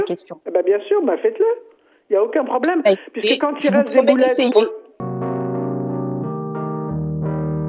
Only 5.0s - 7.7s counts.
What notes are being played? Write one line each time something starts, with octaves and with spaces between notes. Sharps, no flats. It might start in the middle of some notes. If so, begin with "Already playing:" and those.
Already playing: C3 F#3 A#3 F#4
C3 F#3 A#3 F#4
C3 F#3 A#3 D4 G4
C3 F#3 A#3 D4 G4
D#3 A3 D#4 G4 A#4
D#3 A3 D#4 G4 A#4
D#2 D#3 G3
D#2 D#3 G3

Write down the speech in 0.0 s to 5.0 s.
question. Bah, bien sûr, bah, faites-le. Il n'y a aucun problème. Bah, Puisque quand il reste des boulettes,